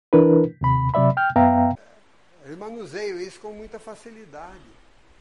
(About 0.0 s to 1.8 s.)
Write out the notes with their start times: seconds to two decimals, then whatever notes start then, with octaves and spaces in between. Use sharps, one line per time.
0.13 E3 D4 E4 A#4 B4
0.61 D#2 C3 B5
0.94 C3 F#3 D5 E5 B5
1.17 G5 F6 G6
1.36 F#2 B3 E5 F5 G5 A#5